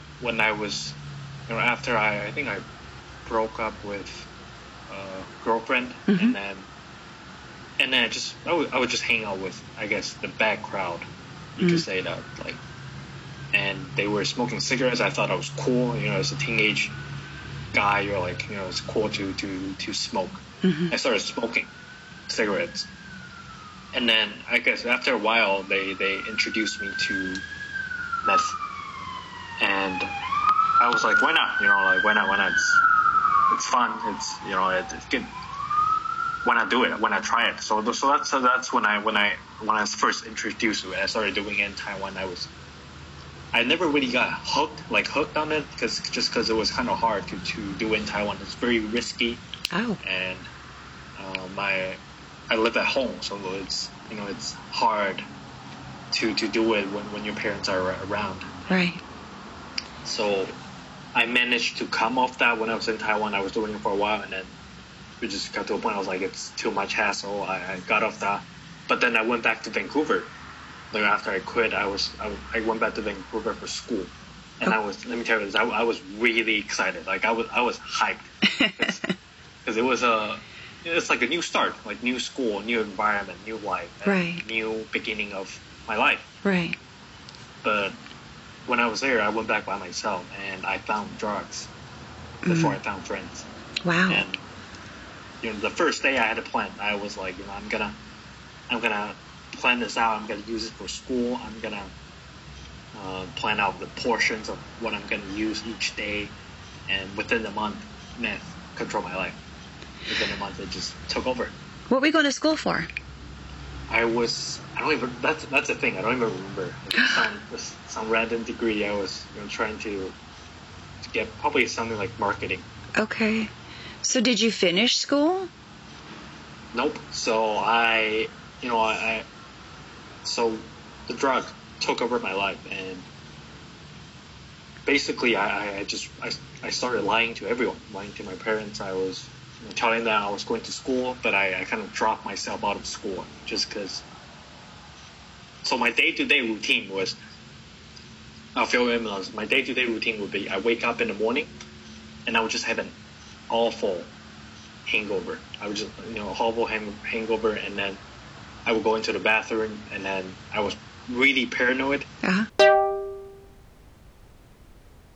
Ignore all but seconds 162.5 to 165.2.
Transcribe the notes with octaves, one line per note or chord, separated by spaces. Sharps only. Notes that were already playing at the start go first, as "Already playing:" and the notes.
G4 D#5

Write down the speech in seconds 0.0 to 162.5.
when i was you know, after I, I think I broke up with a girlfriend, mm-hmm. and then and then I just I would, I would just hang out with I guess the bad crowd, you mm-hmm. could say that like, and they were smoking cigarettes. I thought I was cool, you know, as a teenage guy, you're like, you know, it's cool to to to smoke. Mm-hmm. I started smoking cigarettes, and then I guess after a while they they introduced me to meth, and I was like, why not? You know, like why not? Why not? It's, it's fun. It's you know, it, it's good. When I do it, when I try it, so so that's so that's when I when I when I was first introduced to it, I started doing it in Taiwan. I was I never really got hooked, like hooked on it, because just because it was kind of hard to, to do in Taiwan. It's very risky, Oh. and uh, my I live at home, so it's you know it's hard to to do it when, when your parents are around. Right. So I managed to come off that when I was in Taiwan. I was doing it for a while, and then we just got to a point. I was like, it's too much hassle. I, I got off that, but then I went back to Vancouver. Like after I quit, I was I, I went back to Vancouver for school, and I was let me tell you this. I, I was really excited. Like I was I was hyped because it was a it's like a new start, like new school, new environment, new life, Right. new beginning of my life. right. But when I was there, I went back by myself and I found drugs before I found friends. Wow. And you know, the first day I had a plan, I was like, you know, I'm gonna, I'm gonna plan this out. I'm gonna use it for school. I'm gonna uh, plan out the portions of what I'm gonna use each day. And within a month, meth control my life. Within a month, it just took over. What were you going to school for? I was I don't even that's that's the thing I don't even remember some some random degree I was you know trying to to get probably something like marketing. Okay. So did you finish school? Nope. So I you know I, I so the drug took over my life and basically I, I- I just I, I started lying to everyone lying to my parents I was telling them I was going to school but I, I kind of dropped myself out of school just because so my day-to-day routine was I'll fill in my day-to-day routine would be I wake up in the morning and I would just have an awful hangover I would just you know horrible hang- hangover and then I would go into the bathroom and then I was really paranoid Uh-huh.